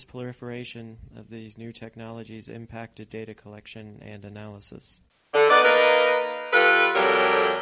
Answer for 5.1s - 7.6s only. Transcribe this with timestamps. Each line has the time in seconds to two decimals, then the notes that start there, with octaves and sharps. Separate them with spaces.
5.34 D3
5.50 B3 D#4 B4 D5
5.64 A#3 D#4 A#4 B4
6.53 G3 F4 A4 B4
6.95 F2 A2 F#3 G3 A#4